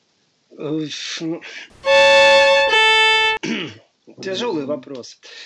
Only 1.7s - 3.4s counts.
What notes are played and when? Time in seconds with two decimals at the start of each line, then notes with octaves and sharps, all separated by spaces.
1.86 C#5 A5
2.69 A4